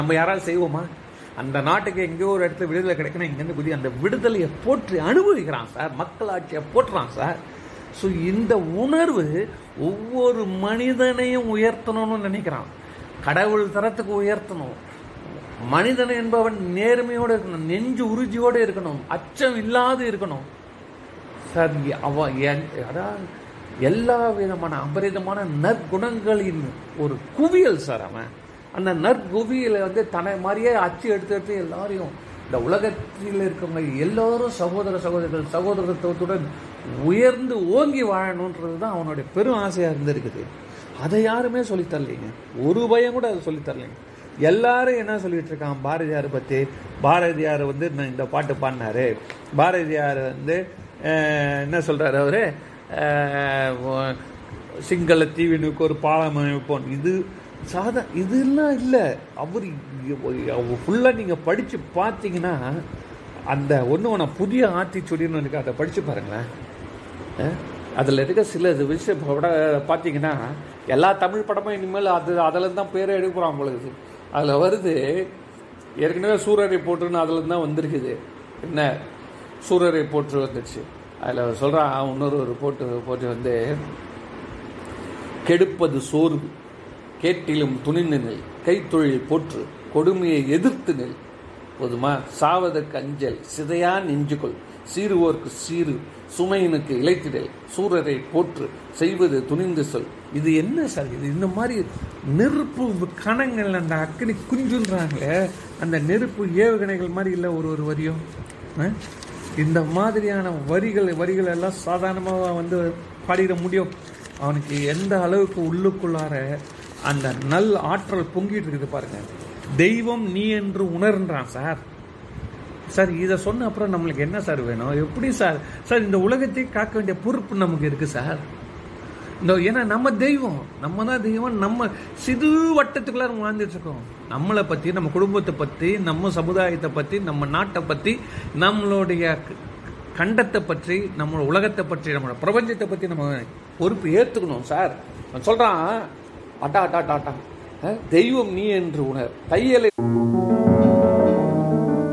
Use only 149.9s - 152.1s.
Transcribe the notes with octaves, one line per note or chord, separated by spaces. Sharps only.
A#2
A#2
F#3
A3
F#2
F#2
A3
D#4
D#3
D#3
A3
D4